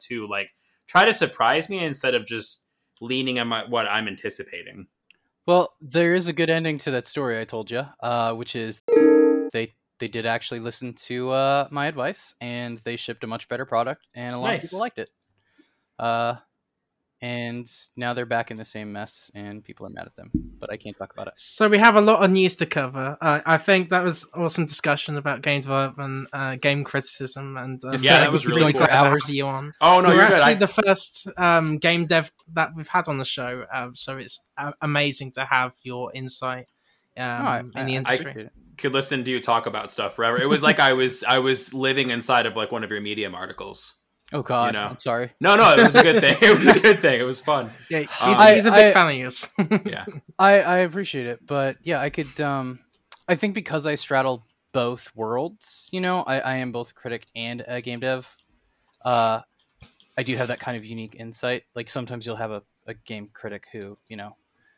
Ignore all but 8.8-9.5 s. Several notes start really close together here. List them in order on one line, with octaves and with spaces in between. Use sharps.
A#4 A4 D#4 C#4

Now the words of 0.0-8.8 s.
too. Like, try to surprise me instead of just leaning on my, what I'm anticipating. Well, there is a good ending to that story I told you, uh, which is